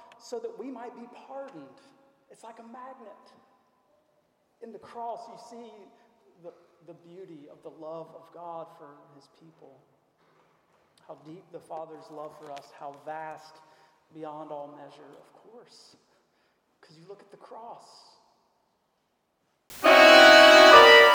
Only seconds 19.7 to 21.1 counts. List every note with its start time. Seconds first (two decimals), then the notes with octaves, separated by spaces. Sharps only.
19.84 C4 C#4 D#4 E4 F#4
20.71 A#4 D5 B5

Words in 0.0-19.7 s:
so that we might be pardoned. It's like a magnet. In the cross, you see the, the beauty of the love of God for his people. How deep the Father's love for us, how vast beyond all measure, of course. Because you look at the cross.